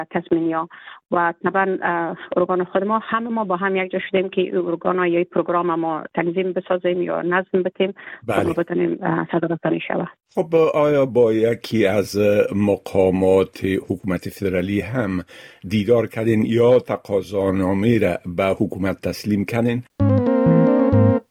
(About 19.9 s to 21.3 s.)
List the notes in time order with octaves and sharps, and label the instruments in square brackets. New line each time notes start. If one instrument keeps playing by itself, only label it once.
[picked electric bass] G#2 [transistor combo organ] C#4
[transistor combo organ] C4
B3
A#3 C4
[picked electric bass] E3 A3
[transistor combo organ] D4
C#4
[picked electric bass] G#2 [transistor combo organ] A#3 C4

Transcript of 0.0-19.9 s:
تسمانیا و طبعا ارگان خود ما همه ما با هم یک جا شدیم که ارگان یا پروگرام ما تنظیم بسازیم یا نظم بتیم بله. بتونیم صدر شود خب آیا با یکی از مقامات حکومت فدرالی هم دیدار کردین یا تقاضانامه را به حکومت تسلیم کردین؟